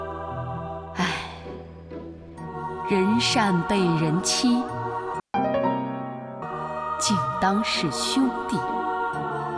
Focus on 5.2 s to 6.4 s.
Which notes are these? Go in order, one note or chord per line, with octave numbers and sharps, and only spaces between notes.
C3 G3 A#3 G5
D#5
C#5
C3 G3 A#3 A#5